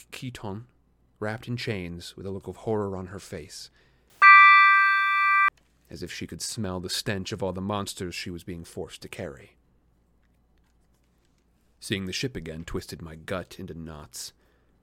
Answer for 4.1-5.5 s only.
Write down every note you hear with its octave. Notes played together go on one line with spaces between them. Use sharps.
D6 G6 B6 D7